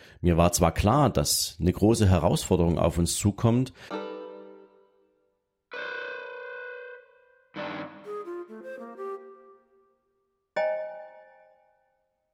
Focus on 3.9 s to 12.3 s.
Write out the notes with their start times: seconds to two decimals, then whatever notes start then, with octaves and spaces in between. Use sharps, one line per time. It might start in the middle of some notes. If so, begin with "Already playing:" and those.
3.91 G3 D#4 A4 B4
5.73 B4 C5
7.56 G2 D#3 D4
8.06 G#4
8.25 F4
8.48 A3
8.63 C5
8.80 A#3
8.97 G4
10.56 C5 D#5 G5 G#5 A#5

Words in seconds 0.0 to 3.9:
Mir war zwar klar, dass eine große Herausforderung auf uns zukommt,